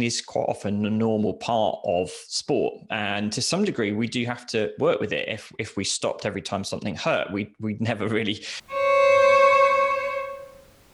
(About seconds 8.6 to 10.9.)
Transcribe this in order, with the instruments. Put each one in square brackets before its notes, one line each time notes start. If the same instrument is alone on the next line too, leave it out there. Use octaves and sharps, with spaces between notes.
[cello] C5 C#5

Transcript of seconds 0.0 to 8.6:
is quite often a normal part of sport, and to some degree, we do have to work with it. If if we stopped every time something hurt, we we'd never really